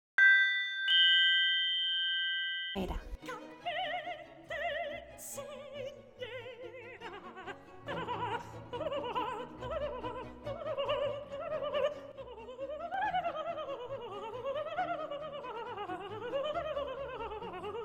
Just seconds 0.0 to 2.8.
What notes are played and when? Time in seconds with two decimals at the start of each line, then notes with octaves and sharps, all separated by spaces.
0.18 G6 B6
0.88 F#7 G7